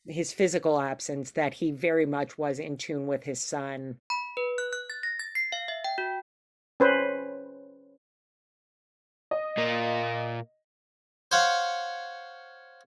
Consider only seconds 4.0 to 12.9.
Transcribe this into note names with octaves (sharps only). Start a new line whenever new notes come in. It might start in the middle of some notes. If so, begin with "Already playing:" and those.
B5
B4
F#6
F#6
A6
A#6
A6
C7
F5
E5
G5
F#4
C#4 B4 C5
D#5
A#2 A#3
C5 C#5 F5 F#5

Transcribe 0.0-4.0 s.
his physical absence that he very much was in tune with his son